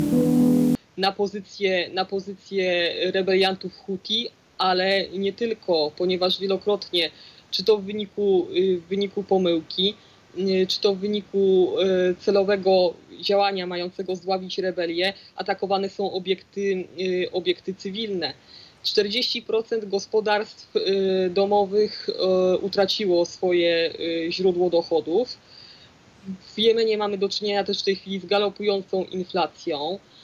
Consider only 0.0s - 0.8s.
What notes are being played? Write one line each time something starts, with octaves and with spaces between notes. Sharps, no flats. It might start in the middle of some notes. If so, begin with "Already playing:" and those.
Already playing: E3 G#3 D4
B3
G#3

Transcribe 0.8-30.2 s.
na pozycję, na pozycję rebeliantów Huti, ale nie tylko, ponieważ wielokrotnie, czy to w wyniku, y, w wyniku pomyłki, y, czy to w wyniku y, celowego działania mającego zdławić rebelię, atakowane są obiekty, obiekty cywilne. 40% gospodarstw domowych utraciło swoje źródło dochodów. W Jemenie mamy do czynienia też w tej chwili z galopującą inflacją.